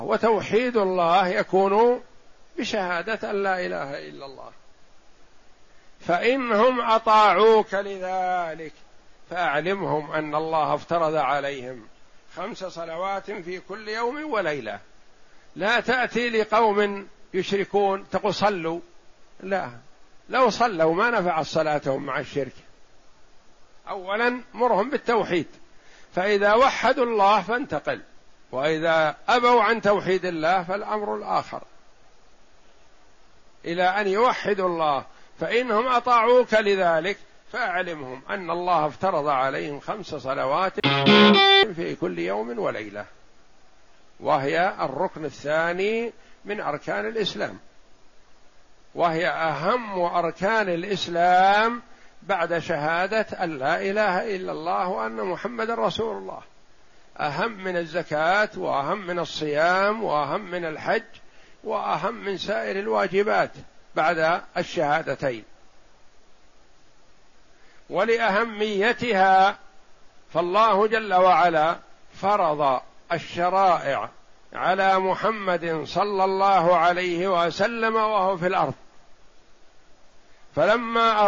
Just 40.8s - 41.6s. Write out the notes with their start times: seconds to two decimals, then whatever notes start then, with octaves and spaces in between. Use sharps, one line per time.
40.85 C#3
41.07 G#3 F4
41.35 G4